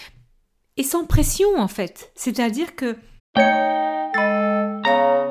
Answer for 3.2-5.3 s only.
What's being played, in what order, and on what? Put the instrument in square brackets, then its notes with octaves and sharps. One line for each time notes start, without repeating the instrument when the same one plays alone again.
[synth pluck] A3 C#5 C#7 [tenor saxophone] D#4 [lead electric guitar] G5
[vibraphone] G#3 D#5 [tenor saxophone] A4 [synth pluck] B5 A6
[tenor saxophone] C#3 [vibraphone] B3 C#5 F5 [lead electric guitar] A#5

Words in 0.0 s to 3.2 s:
Et sans pression en fait. C'est-à-dire que